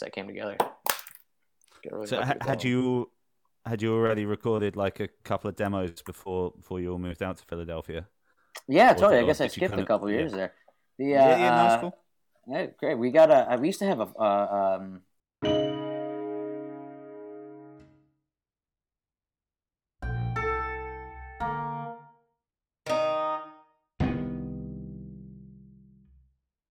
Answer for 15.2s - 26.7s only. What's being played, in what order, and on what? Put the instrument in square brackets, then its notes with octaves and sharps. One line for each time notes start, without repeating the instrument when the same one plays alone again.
[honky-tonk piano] C#3 D#4 F#7
[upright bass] A#1 [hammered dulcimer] G5
[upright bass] C2 [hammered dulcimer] A4
[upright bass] D3 [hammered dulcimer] A#3
[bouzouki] D#3 D#4
[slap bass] C2 D#3 G#3 B3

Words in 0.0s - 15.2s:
that came together. Get really So lucky ha- had you had you already recorded like a couple of demos before before you all moved out to Philadelphia? Yeah, or totally. I guess I skipped a couple yeah. years there. The, uh, yeah, yeah, no, uh, that's cool. Yeah, great. We got a. We used to have a. Uh, um,